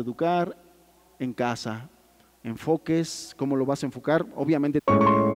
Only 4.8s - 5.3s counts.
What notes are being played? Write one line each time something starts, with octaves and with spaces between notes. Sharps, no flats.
A2 G#3 C#4 C#6
C#6
C6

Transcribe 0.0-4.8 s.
educar en casa, enfoques, cómo lo vas a enfocar, obviamente